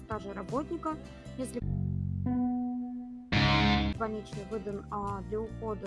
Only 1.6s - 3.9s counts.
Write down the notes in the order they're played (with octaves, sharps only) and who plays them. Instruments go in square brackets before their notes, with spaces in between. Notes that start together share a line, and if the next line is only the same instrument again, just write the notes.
[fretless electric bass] F#1
B3
[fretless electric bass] C#2 C#3 [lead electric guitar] G#2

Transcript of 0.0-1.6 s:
стажа работника, если